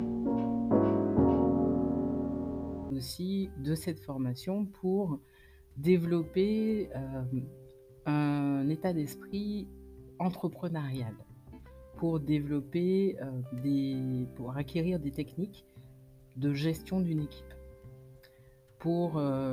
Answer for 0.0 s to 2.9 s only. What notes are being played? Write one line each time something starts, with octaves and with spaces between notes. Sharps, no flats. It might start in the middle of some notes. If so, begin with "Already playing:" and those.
Already playing: A#1 A#2 F#3
A#2 A#3 C#4
G#2 F#3 C#4 E4 B4
E1 E2 C#3 F#3 A#3